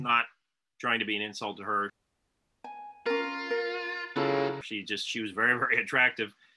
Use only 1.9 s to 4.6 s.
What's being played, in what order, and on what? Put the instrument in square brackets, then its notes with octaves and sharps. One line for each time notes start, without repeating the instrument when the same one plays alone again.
[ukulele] G#5
[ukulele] C#4 A#4 [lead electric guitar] F4
[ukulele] A#4
[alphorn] C#3 [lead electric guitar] F#3 A#3 [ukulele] E4 F4 A4